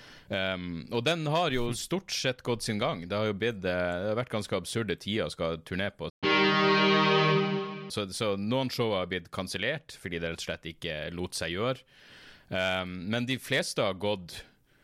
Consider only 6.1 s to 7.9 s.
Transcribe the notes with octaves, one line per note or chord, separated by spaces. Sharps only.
D#3 G3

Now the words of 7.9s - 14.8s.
Så, så noen show har blitt kansellert fordi det rett og slett ikke lot seg gjøre. Um, men de fleste har gått